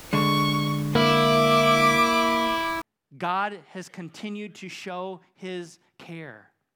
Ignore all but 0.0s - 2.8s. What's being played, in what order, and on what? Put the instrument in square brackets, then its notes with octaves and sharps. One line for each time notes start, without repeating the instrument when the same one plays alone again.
[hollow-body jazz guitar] D3 G#3 [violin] C#6
[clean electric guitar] A#3 [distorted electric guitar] E4 [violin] D6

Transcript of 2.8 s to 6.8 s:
God has continued to show his care.